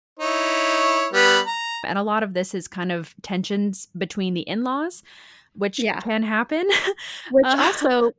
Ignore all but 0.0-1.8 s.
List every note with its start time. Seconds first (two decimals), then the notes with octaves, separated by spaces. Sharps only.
0.19 D#4 E4 C#5
1.12 G3 B3 B4
1.47 A#5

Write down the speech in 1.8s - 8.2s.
And a lot of this is kind of tensions between the in laws which yeah. can happen. which uh, also,